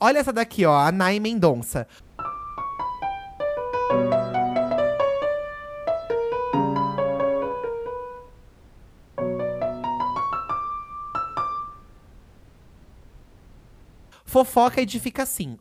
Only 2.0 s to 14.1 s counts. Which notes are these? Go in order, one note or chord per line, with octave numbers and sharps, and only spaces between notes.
E6
D6
C#6
B5
G5
D5
B4
B4
B2 G3 C#5
E5
F#5
E5
E5
D5
C#5
D5
E5
A#4
B4
C#3 G3 A#5
B5
C#5
C#5
B4
A#4
B4
B2 F#3 C#5
D5
E5
A#5
B5
C#6
E6
D6
E6
D6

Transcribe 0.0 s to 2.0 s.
Olha essa daqui, ó, a Nai Mendonça.